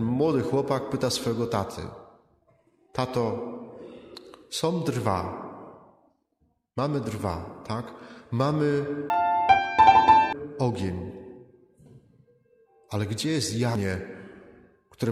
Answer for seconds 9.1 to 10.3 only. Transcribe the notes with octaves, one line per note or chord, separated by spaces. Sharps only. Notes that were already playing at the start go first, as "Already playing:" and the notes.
Already playing: F5 A5
G5
A5
G5
A5
A5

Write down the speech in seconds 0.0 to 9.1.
młody chłopak pyta swojego taty: Tato, są drwa. Mamy drwa, tak? Mamy